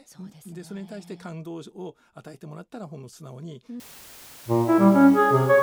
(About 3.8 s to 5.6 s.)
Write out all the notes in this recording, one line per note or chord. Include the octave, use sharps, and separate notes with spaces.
A#2
E4
G3
C#4
G#4
C3
C#5